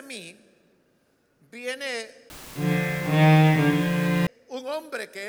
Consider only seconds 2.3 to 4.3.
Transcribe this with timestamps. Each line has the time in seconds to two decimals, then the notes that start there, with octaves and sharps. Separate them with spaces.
2.58 D3 F3
3.10 D#3
3.62 D3 F3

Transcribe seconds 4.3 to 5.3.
un hombre que